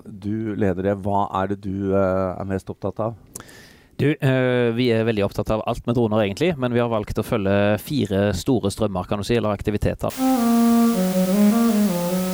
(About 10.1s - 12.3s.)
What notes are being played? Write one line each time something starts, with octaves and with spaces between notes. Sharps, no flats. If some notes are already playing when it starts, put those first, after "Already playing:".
C4
A#3
F#3
F#3
F#3
G#3
A#3
G#3
F3
F#3